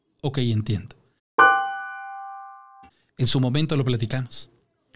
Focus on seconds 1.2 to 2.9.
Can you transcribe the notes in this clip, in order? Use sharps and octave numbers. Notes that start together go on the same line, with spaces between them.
G5 C6 D6 F#6